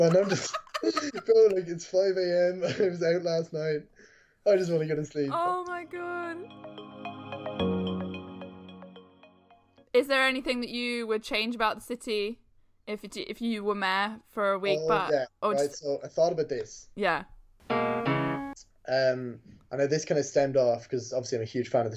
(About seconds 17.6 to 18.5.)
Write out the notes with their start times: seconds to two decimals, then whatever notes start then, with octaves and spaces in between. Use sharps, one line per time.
17.70 B2 G#3 A#3
18.05 C#3 E3 G#3 C#4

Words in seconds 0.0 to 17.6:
man. I'm just, bro, like it's 5 a.m. I was out last night. I just want to go to sleep. Oh my god. Is there anything that you would change about the city if it, if you were mayor for a week? Oh, but yeah, right. just, So I thought about this. yeah.